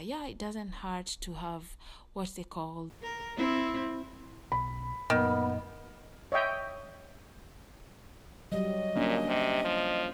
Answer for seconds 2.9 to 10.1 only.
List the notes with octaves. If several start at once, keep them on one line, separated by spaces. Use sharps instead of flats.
A#4
C4 E4
B1 B5
F#2 A#2 D#3 B3
C#5 D#5 E5 G5
F#3 G3 D#5
A#2 A#3 C#4 D4
C3
F3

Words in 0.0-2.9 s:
yeah, it doesn't hurt to have what they call